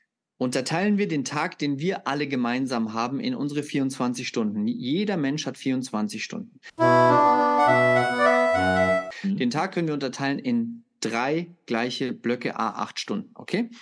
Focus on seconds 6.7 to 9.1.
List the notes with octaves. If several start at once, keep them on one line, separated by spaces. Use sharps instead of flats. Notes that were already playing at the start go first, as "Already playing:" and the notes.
B2 E4
D4
B3
D4
F#5
B2 E5
F#5
B3
D5
E5
F#2 F#5
E5